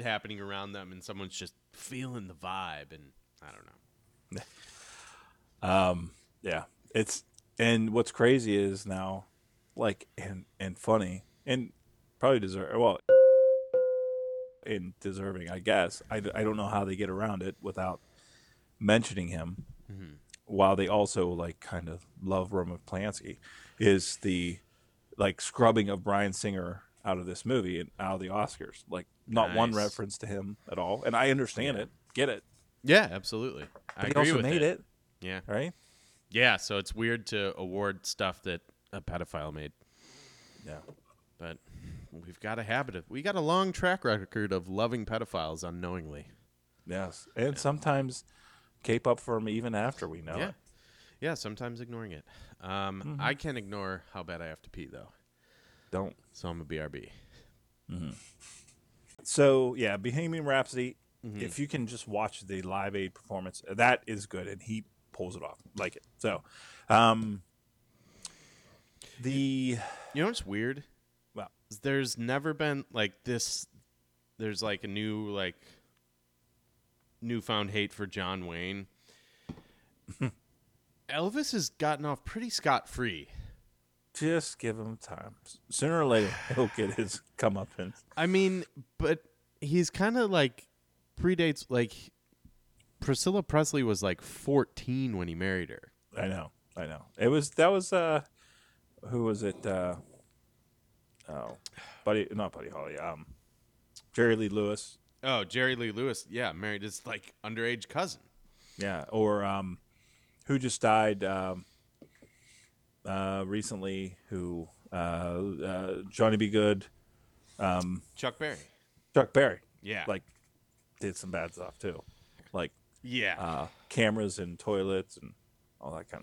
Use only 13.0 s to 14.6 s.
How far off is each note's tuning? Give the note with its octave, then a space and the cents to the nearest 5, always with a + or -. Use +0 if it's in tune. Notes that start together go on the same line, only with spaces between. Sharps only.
C5 +5
C5 -40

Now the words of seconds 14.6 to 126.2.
and deserving, I guess. I, I don't know how they get around it without mentioning him, mm-hmm. while they also like kind of love Roman Polanski, is the like scrubbing of Bryan Singer out of this movie and out of the Oscars. Like not one reference to him at all, and I understand it, get it. Yeah, absolutely. I But he agree also with made it, Yeah, right? yeah. So it's weird to award stuff that a pedophile made, Yeah. But we've got a habit of we got a long track record of loving pedophiles unknowingly. Yes, and sometimes cape up for them even after we know yeah, it. yeah. Sometimes ignoring it. Um, Mm-hmm. I can't ignore how bad I have to pee though, Don't. so I'm a BRB. Mm-hmm. So yeah, Bohemian Rhapsody. Mm-hmm. If you can just watch the Live Aid performance, that is good, and he pulls it off like it. So, um, the You know what's weird? There's never been like this. There's like a new like newfound hate for John Wayne. Elvis has gotten off pretty scot free. just give him time. Sooner or later, he'll get his comeuppance. I mean, but he's kind of like predates like Priscilla Presley was like 14 when he married her. I know, I know. It was that was uh, who was it? Uh, oh, Buddy, not Buddy Holly. Um, Jerry Lee Lewis. Oh, Jerry Lee Lewis, yeah, married his like underage cousin. Yeah, or um, who just died um, uh, recently? Who uh, uh, Johnny B. Goode, Um, Chuck Berry. Chuck Berry. Yeah. like did some bad stuff too, like Yeah. uh, cameras and toilets and all that kind